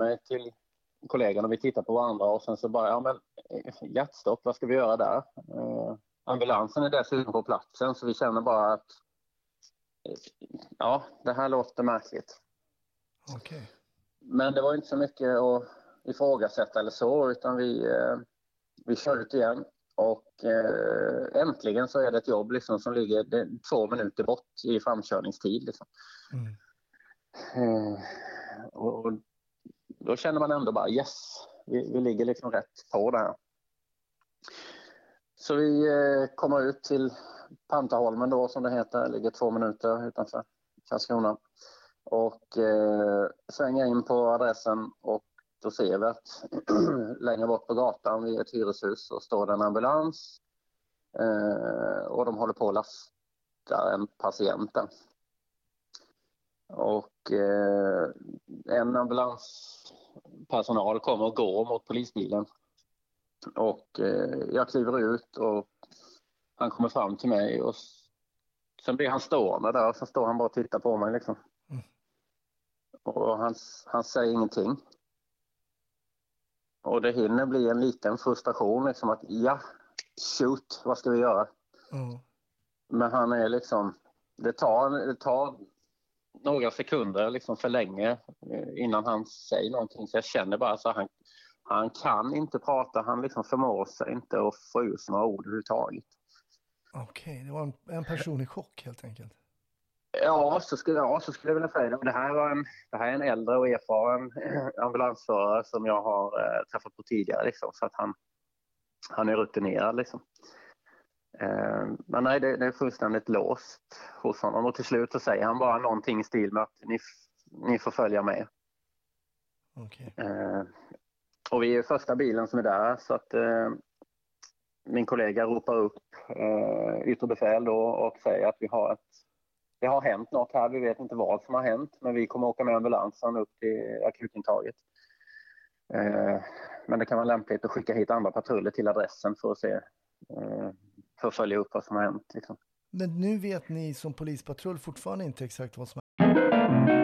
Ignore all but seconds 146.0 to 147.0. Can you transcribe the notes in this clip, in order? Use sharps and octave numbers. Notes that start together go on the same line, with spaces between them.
F2 G#3 A3 B3
D#4 B4 C5
A3 A#3 B4 D5 F5
A2 C3 F3
D#4 F#4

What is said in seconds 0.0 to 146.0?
mig till kollegan och vi tittar på varandra och sen så bara, ja men eh, hjärtstopp, vad ska vi göra där? Eh, ambulansen är dessutom på platsen så vi känner bara att eh, ja, det här låter märkligt. Okej. Men det var inte så mycket att ifrågasätta eller så utan vi, eh, vi kör ut igen. Och eh, äntligen så är det ett jobb liksom som ligger två minuter bort i framkörningstid. Liksom. Mm. Eh, och, och då känner man ändå bara yes, vi, vi ligger liksom rätt på det här. Så vi eh, kommer ut till Pantaholmen då som det heter, ligger två minuter utanför Karlskrona. Och eh, svänger in på adressen och då ser vi att längre bort på gatan vid ett hyreshus så står det en ambulans eh, och de håller på att lasta en patient där. Och eh, en ambulanspersonal kommer och går mot polisbilen. Och eh, jag kliver ut och han kommer fram till mig och sen blir han stående där och så står han bara och tittar på mig liksom. Mm. Och han, han säger ingenting. Och det hinner bli en liten frustration liksom att ja, shoot, vad ska vi göra? Ja. Men han är liksom, det tar, det tar några sekunder liksom för länge eh, innan han säger någonting. Så jag känner bara så han, han kan inte prata, han liksom förmår sig inte att få sig några ord överhuvudtaget. Okej, det var en, en person i chock helt enkelt. Ja, så skulle, ja, så skulle jag vilja säga det. Det här, var en, det här är en äldre och erfaren ambulansförare som jag har eh, träffat på tidigare. Liksom, så att han, han är rutinerad. Liksom. Eh, men nej, det, det är fullständigt låst hos honom. Och till slut så säger han bara någonting i stil med att ni, ni får följa med. Okej. Eh, och vi är första bilen som är där så att eh, min kollega ropar upp eh, yttre befäl då och säger att vi har ett, det har hänt något här. Vi vet inte vad som har hänt men vi kommer åka med ambulansen upp till akutintaget. Eh, men det kan vara lämpligt att skicka hit andra patruller till adressen för att se eh, för att följa upp vad som har hänt. Liksom. Men nu vet ni som polispatrull fortfarande inte exakt vad som